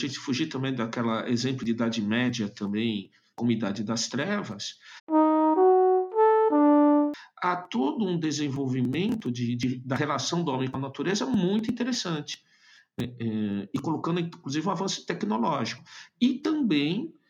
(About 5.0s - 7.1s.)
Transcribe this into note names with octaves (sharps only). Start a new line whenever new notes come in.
D#4
F#4
A4
D4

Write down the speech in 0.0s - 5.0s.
gente fugir também daquela exemplo de Idade Média também, como Idade das Trevas,